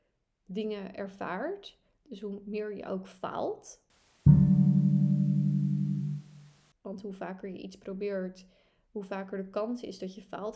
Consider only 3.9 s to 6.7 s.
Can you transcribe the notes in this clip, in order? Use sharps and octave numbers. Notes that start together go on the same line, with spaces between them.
D3 F#3 G3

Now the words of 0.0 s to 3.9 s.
dingen ervaart. Dus hoe meer je ook faalt.